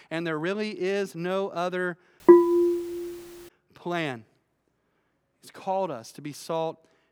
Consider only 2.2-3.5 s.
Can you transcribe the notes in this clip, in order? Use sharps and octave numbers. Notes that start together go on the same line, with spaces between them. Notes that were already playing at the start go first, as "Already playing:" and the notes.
F4